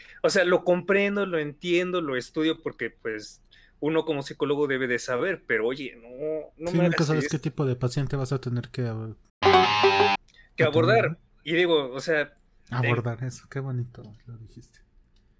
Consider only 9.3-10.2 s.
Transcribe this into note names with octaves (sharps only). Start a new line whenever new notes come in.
F#2 G4
F#4
G#2
G2 G4
G#4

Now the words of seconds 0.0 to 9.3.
o sea, lo comprendo, lo entiendo, lo estudio porque pues uno como psicólogo debe de saber, pero oye, no... no sí, nunca sabes qué tipo de paciente vas a tener que...